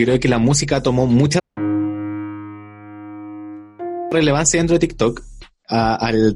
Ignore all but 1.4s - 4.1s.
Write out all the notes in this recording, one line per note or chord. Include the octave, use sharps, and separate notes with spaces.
G#2
F4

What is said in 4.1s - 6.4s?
relevancia dentro de TikTok al